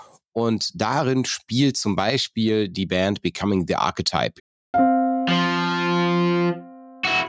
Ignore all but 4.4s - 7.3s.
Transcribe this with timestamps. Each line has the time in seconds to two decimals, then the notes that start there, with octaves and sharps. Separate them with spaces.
4.74 C4 F5
5.28 F3
7.05 E4 F#4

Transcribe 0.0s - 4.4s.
Und darin spielt zum Beispiel die Band Becoming the Archetype.